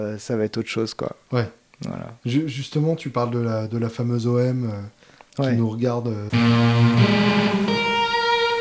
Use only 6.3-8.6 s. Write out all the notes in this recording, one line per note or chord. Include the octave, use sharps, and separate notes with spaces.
A#2
G3 G#3
A#4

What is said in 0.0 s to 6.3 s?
ça va être autre chose, quoi. Ouais. Voilà. justement, tu parles de la, de la fameuse OM qui nous regarde